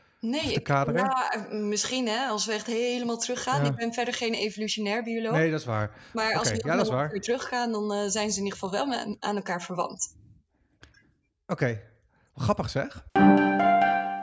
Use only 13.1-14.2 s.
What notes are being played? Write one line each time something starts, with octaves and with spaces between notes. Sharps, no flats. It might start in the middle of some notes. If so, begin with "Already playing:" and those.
G3 D4 G4 G5
G5
F5
G5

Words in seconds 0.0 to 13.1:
Nee, te ik- kaderen? ja, eh, misschien hè, als we echt helemaal teruggaan. Ja. Ik ben verder geen evolutionair bioloog. Nee, dat is waar. maar als we ja, dat weer teruggaan, dan eh, zijn ze in ieder geval wel met, aan elkaar verwant. Oké. Grappig zeg.